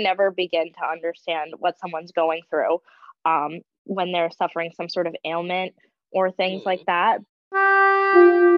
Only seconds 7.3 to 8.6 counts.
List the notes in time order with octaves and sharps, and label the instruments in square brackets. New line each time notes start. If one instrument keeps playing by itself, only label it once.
[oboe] G4
[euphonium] F4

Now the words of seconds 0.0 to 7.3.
never begin to understand what someone's going through um, when they're suffering some sort of ailment or things mm. like that.